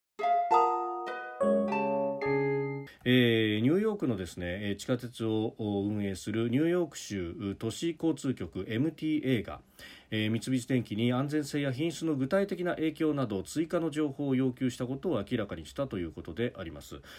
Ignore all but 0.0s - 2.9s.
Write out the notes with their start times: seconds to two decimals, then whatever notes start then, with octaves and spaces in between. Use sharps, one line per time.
0.19 G#4 E5 F5
0.51 F4 A#4 F#5 A5 A#5 D#6
1.06 B4 D#5
1.41 F#2 G#3 C#5
1.68 C#3 G4 A5
2.21 C#3 D4 G#4 C7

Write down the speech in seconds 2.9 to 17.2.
えー、ニューヨークのですね、地下鉄を運営するニューヨーク州都市交通局 MTA が、えー、三菱電機に安全性や品質の具体的な影響など追加の情報を要求したことを明らかにしたということであります。